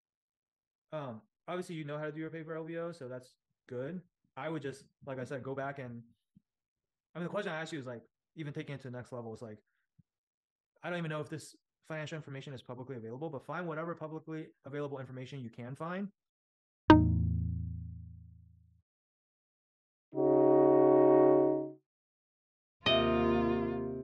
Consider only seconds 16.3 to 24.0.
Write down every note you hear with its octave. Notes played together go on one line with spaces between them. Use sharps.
E2 A2 D#4
C#3 D#4 F#4
D#2 C3 A#3 F4 D#5